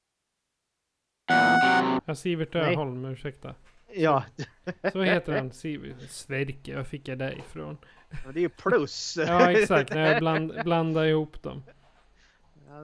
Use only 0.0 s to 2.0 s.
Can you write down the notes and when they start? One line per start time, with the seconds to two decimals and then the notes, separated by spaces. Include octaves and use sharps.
1.30 E2 A#2 F#5
1.63 C3 F#3